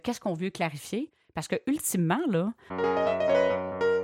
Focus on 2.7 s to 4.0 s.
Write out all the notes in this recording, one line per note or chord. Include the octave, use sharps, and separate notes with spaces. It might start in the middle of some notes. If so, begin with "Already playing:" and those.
Already playing: F#2
A#4
F#2 G#4
D#5
F#2 E5
D#5
F#2 C#5
B4
F#2
F#2
A#4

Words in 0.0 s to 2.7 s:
qu'est-ce qu'on veut clarifier? Parce que ultimement, là,